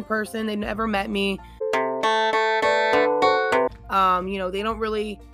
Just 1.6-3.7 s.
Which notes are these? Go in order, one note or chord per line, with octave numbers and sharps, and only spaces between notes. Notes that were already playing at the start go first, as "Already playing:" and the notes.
Already playing: A4 C5
C3
A3
A3
A3 B4 D5
D3 B4
F#4 A4 C5
C3 B4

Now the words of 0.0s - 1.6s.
person. They've never met me.